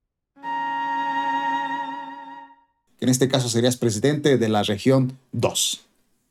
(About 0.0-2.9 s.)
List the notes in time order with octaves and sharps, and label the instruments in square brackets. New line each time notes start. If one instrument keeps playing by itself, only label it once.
[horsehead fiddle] C#4 A#5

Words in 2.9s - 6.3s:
en este caso serías presidente de la región 2.